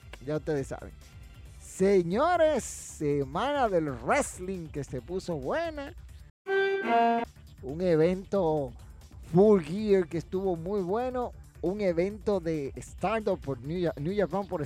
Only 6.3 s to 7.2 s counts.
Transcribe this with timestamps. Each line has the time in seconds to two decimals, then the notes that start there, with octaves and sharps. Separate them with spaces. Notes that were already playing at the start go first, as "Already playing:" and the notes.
6.48 G4
6.84 A#3